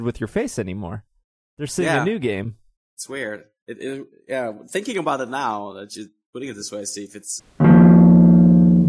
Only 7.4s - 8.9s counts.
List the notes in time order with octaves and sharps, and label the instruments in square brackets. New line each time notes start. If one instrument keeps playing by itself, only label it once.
[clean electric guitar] D#2 F3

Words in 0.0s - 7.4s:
with your face anymore. They're seeing Yeah. a new game. It's weird. It, it, yeah, thinking about it now, that you putting it this way, Steve, it's